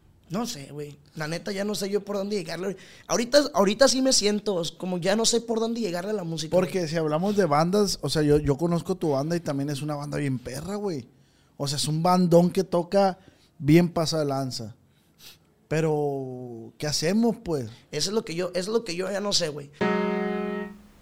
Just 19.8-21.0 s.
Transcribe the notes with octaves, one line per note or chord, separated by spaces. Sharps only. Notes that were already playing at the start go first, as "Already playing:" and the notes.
F#3 G#3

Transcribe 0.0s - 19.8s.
No sé, güey. La neta ya no sé yo por dónde llegarle. Ahorita, ahorita sí me siento como ya no sé por dónde llegarle a la música. güey. Porque si hablamos de bandas, o sea, yo, yo conozco tu banda y también es una banda bien perra, güey. O sea, es un bandón que toca bien pasa de lanza. Pero, ¿qué hacemos, pues? Eso es lo que yo, eso es lo que yo ya no sé, güey.